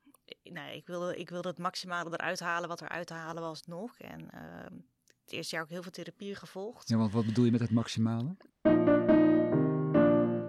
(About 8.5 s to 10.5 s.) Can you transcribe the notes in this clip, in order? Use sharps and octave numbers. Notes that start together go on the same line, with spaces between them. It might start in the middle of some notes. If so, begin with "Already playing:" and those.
A#2 F3 D#4
D4
A#2 F3 D#4
C3 D#3
A#2 F3 D4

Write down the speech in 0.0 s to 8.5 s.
nee, ik wilde, ik wilde het maximale eruit halen wat er uit te halen was nog. En ehm, het eerste jaar ook heel veel therapie gevolgd. Ja, want wat bedoel je met het maximale?